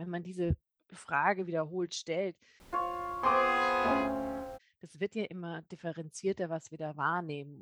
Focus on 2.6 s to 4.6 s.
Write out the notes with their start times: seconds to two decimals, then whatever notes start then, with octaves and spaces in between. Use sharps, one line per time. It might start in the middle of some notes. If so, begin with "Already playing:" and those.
2.73 F4 C#5
3.23 B3 C4 F4 G#4 C6 D6
3.84 D2 C#4